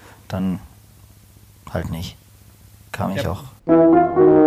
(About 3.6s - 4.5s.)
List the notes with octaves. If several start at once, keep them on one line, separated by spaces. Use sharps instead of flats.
E3 E4
F4
D#3 F#4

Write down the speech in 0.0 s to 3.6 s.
dann halt nicht. Kann ich Ja. auch